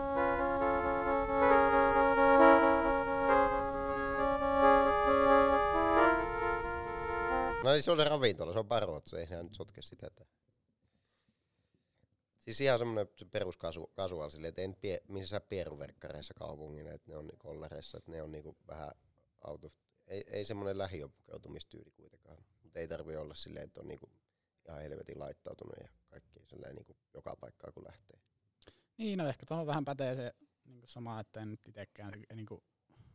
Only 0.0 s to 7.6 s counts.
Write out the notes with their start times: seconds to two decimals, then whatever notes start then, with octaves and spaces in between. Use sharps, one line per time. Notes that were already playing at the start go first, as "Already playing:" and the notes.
Already playing: C#4
0.16 F4 B4
0.38 C#4
0.60 F4 A4
0.83 C#4
1.05 C#4
1.28 C#4
1.41 B4
1.49 G#4 A#4
1.72 C#4
1.95 C#4
2.16 C#4
2.39 E4 A#4
2.61 C#4
2.84 C#4
3.06 C#4
3.28 G#4 C5
3.51 C#4
3.73 G#4
3.88 C#5
3.96 C#4
4.18 C#4 D5
4.40 C#4
4.62 G#4
4.85 G#4
5.07 C#4
5.29 G#4
5.51 G#4
5.74 E4
5.96 F4 A#4
6.19 A4
6.41 F4
6.63 F4
6.86 A4
7.08 F4
7.30 C4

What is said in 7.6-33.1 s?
No niin se on se ravintola, se on barot, se ei nyt sotke sitä. Että. Siis ihan semmonen perus casu- casual silleen, että nyt pie, missään pieruverkkareissa kaupungin, että ne on niinku kollareissa, että ne on niinku vähän out of, ei, ei semmonen lähiöpukeutumistyyli kuitenkaan. Mutta ei tarvi olla silleen, että on niinku ihan helvetin laittautunut ja kaikki sellainen niinku joka paikkaa kun lähtee. Niin, no ehkä tuohon vähän pätee se niin sama, että en nyt itekään niin